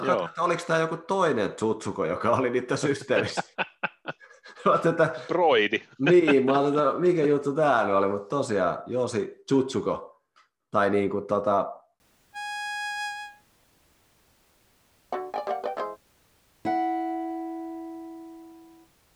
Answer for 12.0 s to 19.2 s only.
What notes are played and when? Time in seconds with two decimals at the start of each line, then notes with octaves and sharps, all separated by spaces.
12.35 G#5
15.12 D3 F#4 F#5
15.34 D5 G5 G#5
15.47 G3 A#3 F#5
15.64 B4 D5 G5
15.77 E3 G#3 C5
16.65 E4 F#5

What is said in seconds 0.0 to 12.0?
katsoin, että oliko tämä joku toinen Tsutsuko, joka oli niiden systeemissä. Että Broidi, niin, mä että mikä juttu tämä oli, mutta tosiaan Josi Tsutsuko, tai niin kuin tota,